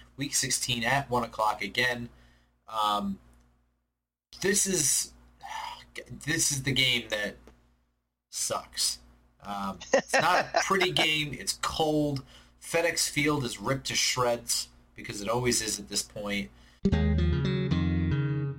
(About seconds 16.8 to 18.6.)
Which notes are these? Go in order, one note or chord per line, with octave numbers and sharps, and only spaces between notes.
G3
D#2 G#3
F3
C#3
F#3
F2 D#3
C#3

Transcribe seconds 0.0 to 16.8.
Week 16 at one o'clock again. Um, this is this is the game that sucks. Um, it's not a pretty game. It's cold. FedEx Field is ripped to shreds because it always is at this point.